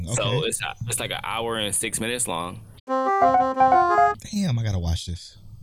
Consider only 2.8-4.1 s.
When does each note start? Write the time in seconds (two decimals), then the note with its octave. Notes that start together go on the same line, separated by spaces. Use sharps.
2.89 C4
3.06 G4
3.22 C4 F5
3.34 F#5
3.39 C4
3.56 C4 G5
3.72 F4 F#5
3.89 G#4
3.98 F5